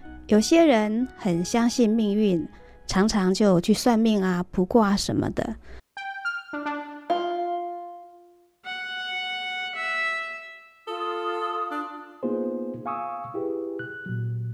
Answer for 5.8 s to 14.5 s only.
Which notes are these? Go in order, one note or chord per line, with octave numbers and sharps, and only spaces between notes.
G5
F6
D4
D4
F4
F#5
E5
F4 A4 D#6
D4
A#3 B3 D#4 F4 G#4 C5
F5 G#5 C#6 D#6 E6
E4 G4 G#4 B4
F#6
A#2 F#3